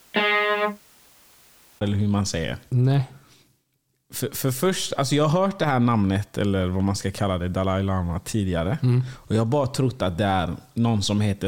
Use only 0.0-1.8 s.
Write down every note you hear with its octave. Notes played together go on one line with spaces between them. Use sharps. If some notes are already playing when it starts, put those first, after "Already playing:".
G#3